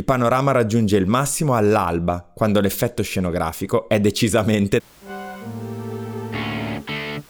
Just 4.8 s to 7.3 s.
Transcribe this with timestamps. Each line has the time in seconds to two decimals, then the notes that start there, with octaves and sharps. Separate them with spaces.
5.03 G3 C5 F#5
5.42 A2 A#3 G4 A4
6.34 D2 C#4
6.89 D3 A3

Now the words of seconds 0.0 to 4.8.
panorama raggiunge il massimo all'alba, quando l'effetto scenografico è decisamente